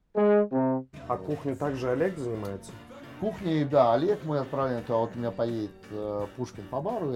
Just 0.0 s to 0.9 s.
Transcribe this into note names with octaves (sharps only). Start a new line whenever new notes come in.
G#3
C3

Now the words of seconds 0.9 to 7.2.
А кухню также Олег занимается? Кухней, да, Олег мы отправляем туда, вот у меня поедет э, Пушкин по бару, и